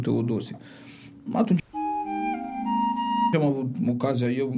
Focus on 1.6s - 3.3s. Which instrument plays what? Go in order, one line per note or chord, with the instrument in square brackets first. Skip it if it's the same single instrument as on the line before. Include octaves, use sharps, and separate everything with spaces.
[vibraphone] D#4 [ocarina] G#5
[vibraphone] G4
[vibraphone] G#3 [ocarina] G5
[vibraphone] A#3
[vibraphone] C4 [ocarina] F5
[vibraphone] A#3
[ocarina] G5
[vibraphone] G#3
[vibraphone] G#3 [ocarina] A#5
[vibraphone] A#3
G#3
[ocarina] A#5